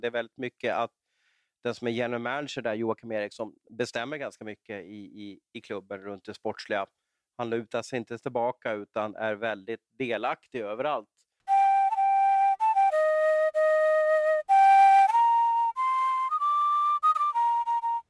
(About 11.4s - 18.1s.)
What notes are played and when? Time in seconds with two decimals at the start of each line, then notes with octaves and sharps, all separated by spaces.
11.49 G5
11.91 A5
11.96 G5
12.60 A5
12.75 G5
12.92 D#5
13.55 D#5
14.49 G5
15.08 A5
15.13 A#5
15.77 C6
16.30 D#6
16.40 D6
17.03 D#6
17.15 D#6
17.19 D6
17.34 A#5
17.66 A#5
17.82 A#5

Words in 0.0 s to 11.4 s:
Det är väldigt mycket att den som är general manager där, Joakim Eriksson, bestämmer ganska mycket i, i, i klubben runt det sportsliga. Han lutar sig inte tillbaka utan är väldigt delaktig överallt.